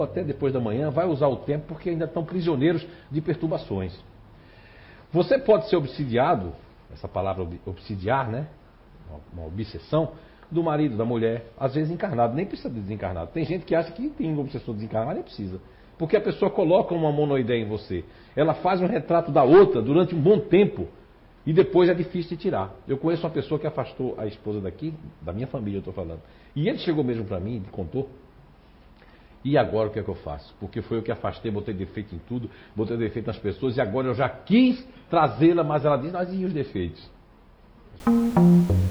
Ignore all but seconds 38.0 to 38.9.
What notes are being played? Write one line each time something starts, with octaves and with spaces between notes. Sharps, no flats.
A#3
F3
F#2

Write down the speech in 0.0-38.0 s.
até depois da manhã, vai usar o tempo porque ainda estão prisioneiros de perturbações. Você pode ser obsidiado, essa palavra obsidiar, né? Uma obsessão, do marido, da mulher, às vezes encarnado, nem precisa de desencarnado. Tem gente que acha que tem uma obsessão desencarnado, nem precisa. Porque a pessoa coloca uma monoideia em você. Ela faz um retrato da outra durante um bom tempo. E depois é difícil de tirar. Eu conheço uma pessoa que afastou a esposa daqui, da minha família eu estou falando. E ele chegou mesmo para mim e contou. E agora o que é que eu faço? Porque foi eu que afastei, botei defeito em tudo, botei defeito nas pessoas e agora eu já quis trazê-la, mas ela diz, mas e os defeitos? As